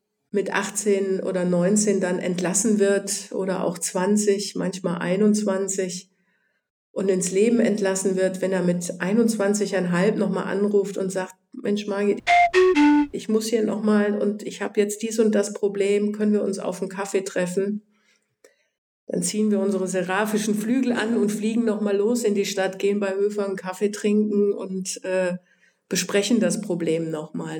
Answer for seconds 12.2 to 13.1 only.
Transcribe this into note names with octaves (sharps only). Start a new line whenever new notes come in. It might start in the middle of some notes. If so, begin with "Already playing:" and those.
F5
F#4
D4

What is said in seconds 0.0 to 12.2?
mit 18 oder 19 dann entlassen wird oder auch 20, manchmal 21 und ins Leben entlassen wird, wenn er mit 21,5 nochmal anruft und sagt, Mensch Margit,